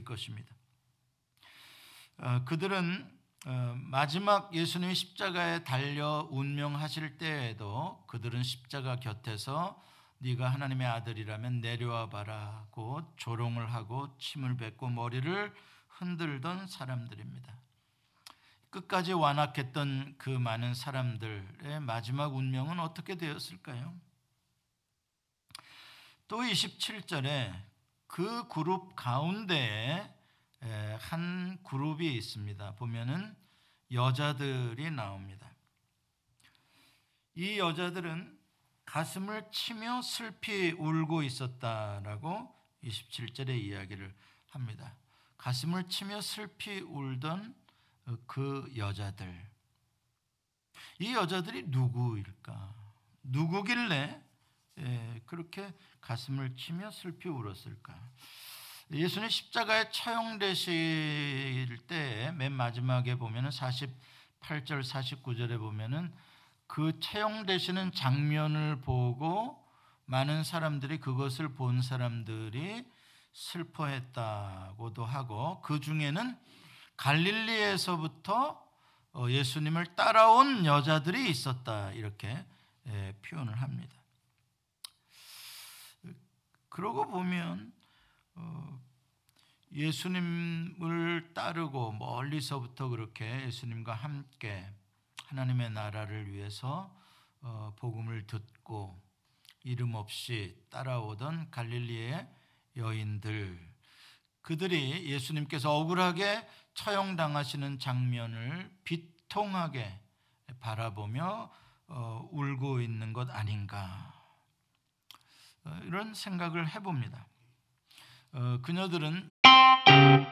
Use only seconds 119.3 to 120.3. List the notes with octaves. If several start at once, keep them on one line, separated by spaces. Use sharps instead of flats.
G5 C6
C#3 G4 G5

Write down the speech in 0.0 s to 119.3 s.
것입니다. 그들은 마지막 예수님이 십자가에 달려 운명하실 때에도 그들은 십자가 곁에서 네가 하나님의 아들이라면 내려와 봐라고 조롱을 하고 침을 뱉고 머리를 흔들던 사람들입니다. 끝까지 완악했던 그 많은 사람들의 마지막 운명은 어떻게 되었을까요? 또 27절에 그 그룹 가운데에 한 그룹이 있습니다. 보면은 여자들이 나옵니다. 이 여자들은 가슴을 치며 슬피 울고 있었다라고 27절에 이야기를 합니다. 가슴을 치며 슬피 울던 그 여자들. 이 여자들이 누구일까? 누구길래 예, 그렇게 가슴을 치며 슬피 울었을까? 예수님 십자가에 처형되실 때맨 마지막에 보면은 48절 49절에 보면은 그 채용되시는 장면을 보고 많은 사람들이 그것을 본 사람들이 슬퍼했다고도 하고 그 중에는 갈릴리에서부터 어, 예수님을 따라온 여자들이 있었다 이렇게 예, 표현을 합니다. 그러고 보면 어, 예수님을 따르고 멀리서부터 그렇게 예수님과 함께 하나님의 나라를 위해서 어, 복음을 듣고 이름 없이 따라오던 갈릴리의 여인들 그들이 예수님께서 억울하게 처형당하시는 장면을 비통하게 바라보며 어, 울고 있는 것 아닌가 어, 이런 생각을 해봅니다. 그녀들은